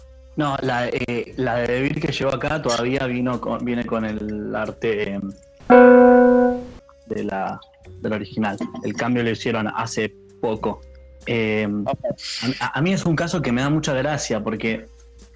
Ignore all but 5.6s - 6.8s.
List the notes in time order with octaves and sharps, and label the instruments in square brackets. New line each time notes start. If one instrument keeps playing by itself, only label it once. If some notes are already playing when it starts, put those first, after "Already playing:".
[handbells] B3 B4 C5